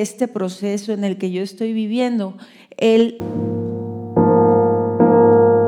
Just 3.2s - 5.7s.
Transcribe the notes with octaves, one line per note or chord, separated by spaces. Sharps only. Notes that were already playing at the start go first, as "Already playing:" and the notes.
Already playing: G#2 F3 A#3
G#2 F3 A#3
G#2 F3 A#3
G#2 F3 A#3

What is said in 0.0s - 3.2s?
este proceso en el que yo estoy viviendo. Él